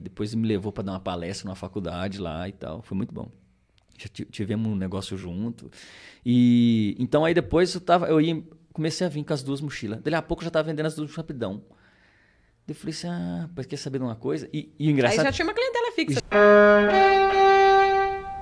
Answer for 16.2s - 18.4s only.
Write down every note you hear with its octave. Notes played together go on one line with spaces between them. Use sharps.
G#3
G4
G4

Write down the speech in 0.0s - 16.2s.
E depois ele me levou para dar uma palestra numa faculdade lá e tal. Foi muito bom. Já ti- tivemos um negócio junto. E então aí depois eu tava, eu ia, comecei a vir com as duas mochilas. Daí a pouco eu já tava vendendo as duas rapidão. Eu falei assim, ah, quer saber de uma coisa? E, e o Aí engraçado já tinha uma clientela fixa.